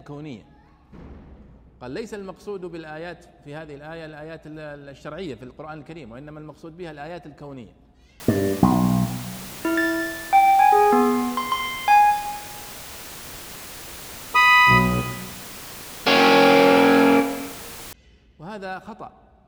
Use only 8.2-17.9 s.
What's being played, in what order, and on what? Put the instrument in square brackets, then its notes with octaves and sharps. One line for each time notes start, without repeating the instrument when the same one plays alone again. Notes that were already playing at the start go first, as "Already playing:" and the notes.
[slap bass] G2
B1
[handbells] E4
A6
G5
G#5
G#4
B3
C6
C6
G#5
[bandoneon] B5 D#6
[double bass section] B1
[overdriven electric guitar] A#3 C#4